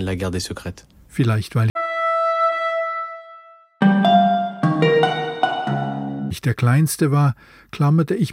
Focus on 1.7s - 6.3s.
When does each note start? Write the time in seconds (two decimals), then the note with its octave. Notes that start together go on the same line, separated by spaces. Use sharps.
1.76 E5
2.52 E5
3.82 G3
4.05 F5
4.63 D#3
4.82 A#4
5.03 F#5
5.43 F#5
5.67 C#2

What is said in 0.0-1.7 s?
la gardait secrète. Vielleicht weil